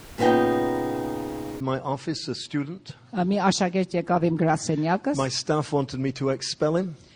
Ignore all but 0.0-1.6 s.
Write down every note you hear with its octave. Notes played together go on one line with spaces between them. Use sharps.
A#2 C#3 B3 D#4 G5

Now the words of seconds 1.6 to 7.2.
my office, a student. Ա, Մի աշակերտ եկավ իմ գրասենյակս, My staff wanted me to expel him.